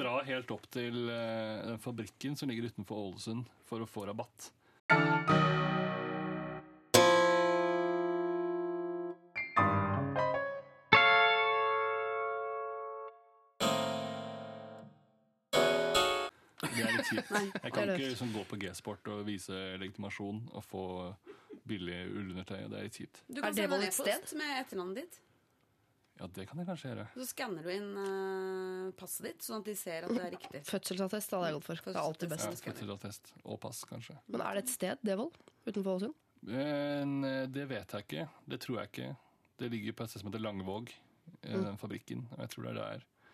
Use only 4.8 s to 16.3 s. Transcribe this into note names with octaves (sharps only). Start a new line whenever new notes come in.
D3 E3 A5 F6 A6 C#7
B1 D#3 D#6
F3 E4
C7 D7
G#1 G2 B5 C6 D#6 A6
C#3
C5 D#5 B5
C#5
A4 C#5 F5
A2 D#3 A#3 C4 D#4
E2 B2 E3 C#4 D#4 C#5
D#4 F#4 G#4 A4 C#5 F5